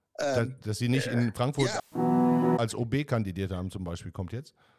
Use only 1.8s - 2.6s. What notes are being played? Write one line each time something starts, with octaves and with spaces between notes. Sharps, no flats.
B2 E3 F#3 B3
B2 F#3 B3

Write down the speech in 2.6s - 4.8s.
als OB kandidiert haben, zum Beispiel, kommt jetzt?